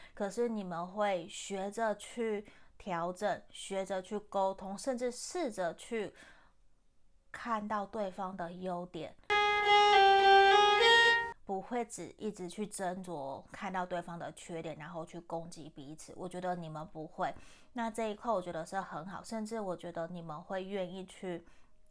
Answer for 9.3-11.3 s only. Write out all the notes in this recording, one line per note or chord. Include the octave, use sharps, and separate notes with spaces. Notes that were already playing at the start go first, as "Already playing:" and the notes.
Already playing: G#4
G#4
G4
G4
G#4
A#4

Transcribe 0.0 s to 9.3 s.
可是你们会学着去。调整，学着去沟通，甚至试着去看到对方的优点，